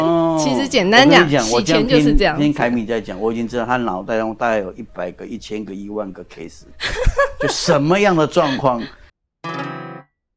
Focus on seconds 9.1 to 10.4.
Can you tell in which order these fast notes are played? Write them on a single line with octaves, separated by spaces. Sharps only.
E3 F#3 C#3 C#4 C4